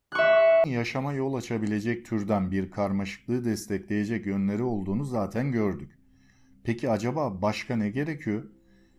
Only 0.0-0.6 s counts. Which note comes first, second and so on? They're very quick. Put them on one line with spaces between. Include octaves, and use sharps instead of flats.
F#6 C#6 E5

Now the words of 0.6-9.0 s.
yaşama yol açabilecek türden bir karmaşıklığı destekleyecek yönleri olduğunu zaten gördük. Peki acaba başka ne gerekiyor?